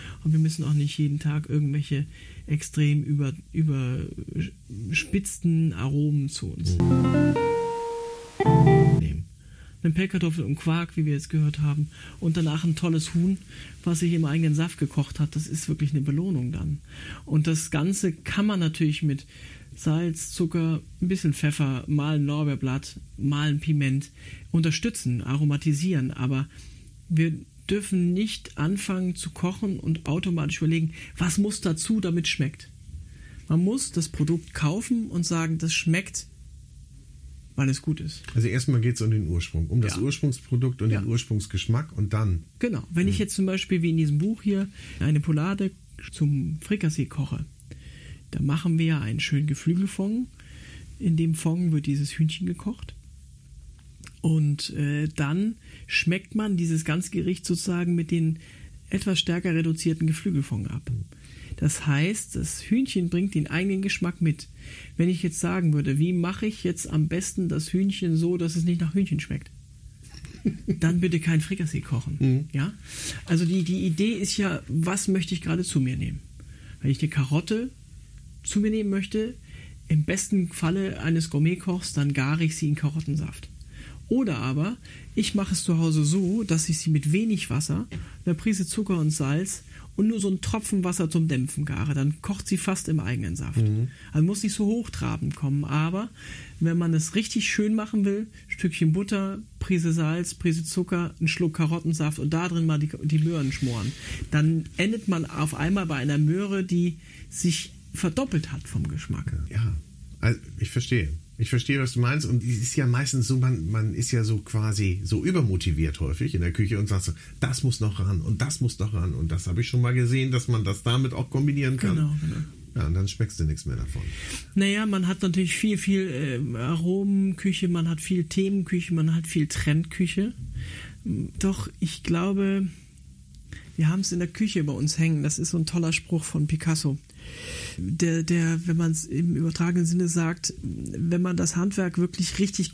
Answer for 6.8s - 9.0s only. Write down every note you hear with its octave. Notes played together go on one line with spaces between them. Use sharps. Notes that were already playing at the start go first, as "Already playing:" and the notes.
Already playing: F2 C3 F3
C4
C4
D4
A#4
G4
D2 C3 E3 A4
G4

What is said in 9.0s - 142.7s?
nehmen. Eine Pellkartoffel und Quark, wie wir jetzt gehört haben, und danach ein tolles Huhn, was sich im eigenen Saft gekocht hat, das ist wirklich eine Belohnung dann. Und das Ganze kann man natürlich mit Salz, Zucker, ein bisschen Pfeffer, mal ein Lorbeerblatt, mal ein Piment unterstützen, aromatisieren, aber wir dürfen nicht anfangen zu kochen und automatisch überlegen, was muss dazu, damit es schmeckt. Man muss das Produkt kaufen und sagen, das schmeckt, weil es gut ist. Also erstmal geht es um den Ursprung, um das Ja. Ursprungsprodukt und Ja. den Ursprungsgeschmack und dann. Genau. Wenn ich jetzt zum Beispiel wie in diesem Buch hier eine Poulade zum Frikassee koche, da machen wir ja einen schönen Geflügelfond. In dem Fond wird dieses Hühnchen gekocht. Und äh, dann schmeckt man dieses ganze Gericht sozusagen mit den etwas stärker reduzierten Geflügelfond ab. Das heißt, das Hühnchen bringt den eigenen Geschmack mit. Wenn ich jetzt sagen würde, wie mache ich jetzt am besten das Hühnchen so, dass es nicht nach Hühnchen schmeckt? dann bitte kein Frikassee kochen. Ja? Also die, die Idee ist ja, was möchte ich gerade zu mir nehmen? Wenn ich eine Karotte zu mir nehmen möchte, im besten Falle eines Gourmetkochs, dann gare ich sie in Karottensaft. Oder aber ich mache es zu Hause so, dass ich sie mit wenig Wasser, einer Prise Zucker und Salz und nur so einen Tropfen Wasser zum Dämpfen gare. Dann kocht sie fast im eigenen Saft. Also muss nicht so hochtrabend kommen. Aber wenn man es richtig schön machen will, Stückchen Butter, Prise Salz, Prise Zucker, ein Schluck Karottensaft und da drin mal die, die Möhren schmoren, dann endet man auf einmal bei einer Möhre, die sich verdoppelt hat vom Geschmack. Ja, also ich verstehe. Ich verstehe, was du meinst. Und es ist ja meistens so, man, man ist ja so quasi so übermotiviert häufig in der Küche und sagt so, das muss noch ran und das muss noch ran. Und das habe ich schon mal gesehen, dass man das damit auch kombinieren kann. Genau, genau. Ja, und dann schmeckst du nichts mehr davon. Naja, man hat natürlich viel, viel äh, Aromenküche, man hat viel Themenküche, man hat viel Trendküche. Doch ich glaube, wir haben es in der Küche bei uns hängen. Das ist so ein toller Spruch von Picasso. Der, der, wenn man es im übertragenen Sinne sagt, wenn man das Handwerk wirklich richtig